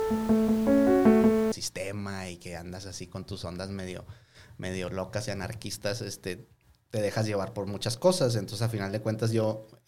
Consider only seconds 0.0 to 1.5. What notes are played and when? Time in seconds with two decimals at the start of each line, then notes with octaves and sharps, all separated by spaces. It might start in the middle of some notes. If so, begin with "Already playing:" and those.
Already playing: A4
0.10 A3
0.29 A3
0.48 A3
0.67 C#4
0.87 F#4
1.05 A3
1.24 A3